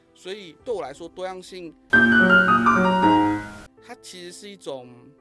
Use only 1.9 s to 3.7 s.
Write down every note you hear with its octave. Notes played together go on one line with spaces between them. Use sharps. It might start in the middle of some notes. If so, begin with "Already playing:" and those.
A#2 G6
F#6
F#3
F6
A#2 D#6
D6
F#3
A#5
G#2 A#5